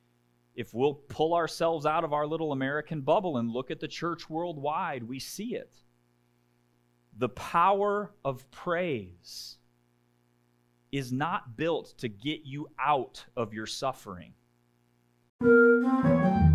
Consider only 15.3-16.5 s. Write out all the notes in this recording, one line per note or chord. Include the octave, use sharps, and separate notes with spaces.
B3 A#4
C4
E3 A#3 B3 C#5
F#3 A3 G5
E2 D#3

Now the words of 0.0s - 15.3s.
If we'll pull ourselves out of our little American bubble and look at the church worldwide, we see it. The power of praise is not built to get you out of your suffering.